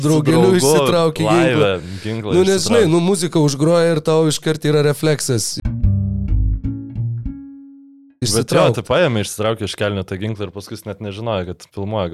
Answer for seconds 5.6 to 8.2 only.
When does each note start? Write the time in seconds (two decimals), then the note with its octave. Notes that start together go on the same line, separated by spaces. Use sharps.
5.65 A#2
5.83 C#2 G2
6.28 G#1 F2
6.64 A2 C#4
6.95 A#2
7.26 C#4